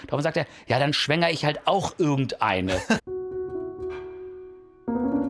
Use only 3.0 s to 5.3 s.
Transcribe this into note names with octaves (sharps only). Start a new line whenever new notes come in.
F#4
F#4
F#4
E4
F#4
A#3
B3
C#4
D4